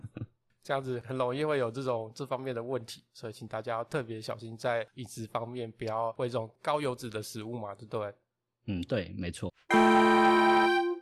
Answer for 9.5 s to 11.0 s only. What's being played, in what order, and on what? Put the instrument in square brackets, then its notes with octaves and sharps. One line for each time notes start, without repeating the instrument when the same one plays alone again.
[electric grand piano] A3 C7 [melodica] E4 A4 D#5 [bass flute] F4 [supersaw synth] G5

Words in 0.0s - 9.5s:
这样子很容易会有这种这方面的问题，所以请大家要特别小心在饮食方面，不要喂这种高油脂的食物嘛，对不对？嗯，对，没错。